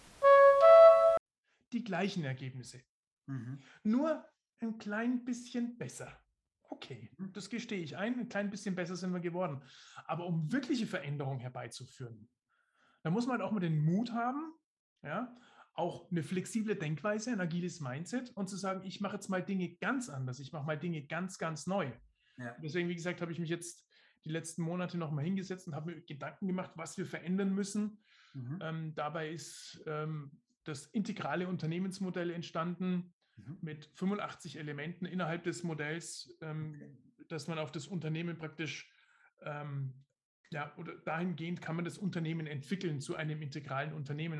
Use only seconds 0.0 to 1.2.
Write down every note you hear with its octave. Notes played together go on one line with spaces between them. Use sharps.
C#5
E5